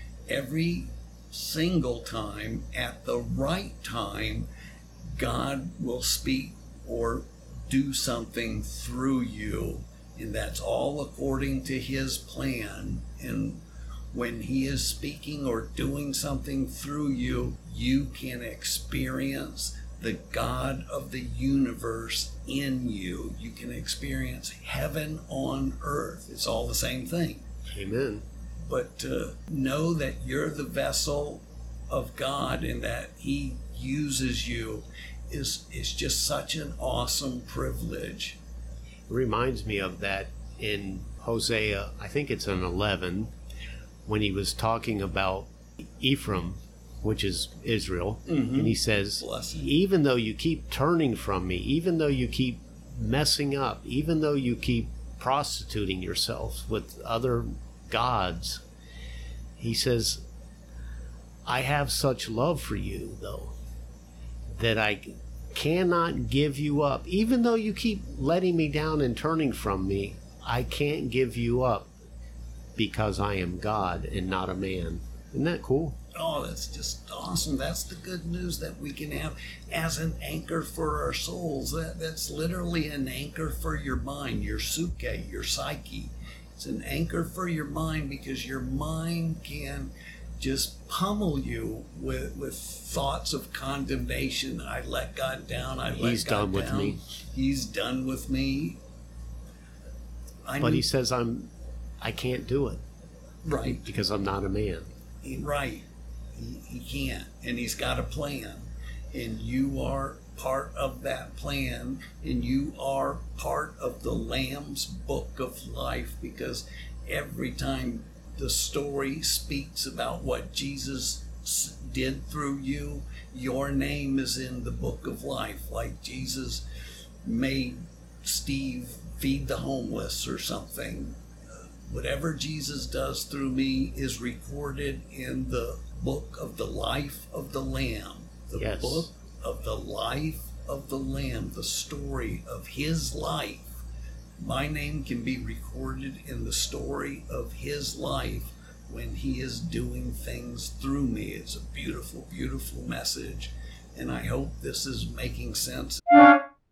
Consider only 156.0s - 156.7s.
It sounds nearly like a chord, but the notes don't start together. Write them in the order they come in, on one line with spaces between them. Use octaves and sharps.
F5 D4 C#4